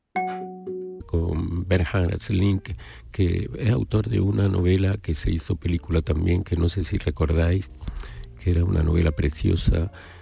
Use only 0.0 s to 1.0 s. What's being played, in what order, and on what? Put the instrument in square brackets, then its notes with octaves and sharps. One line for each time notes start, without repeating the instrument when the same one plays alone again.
[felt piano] F#3 [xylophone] F#5
[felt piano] F#4
F#4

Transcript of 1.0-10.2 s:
con Bernhard Link, que es autor de una novela que se hizo película también, que no sé si recordáis, que era una novela preciosa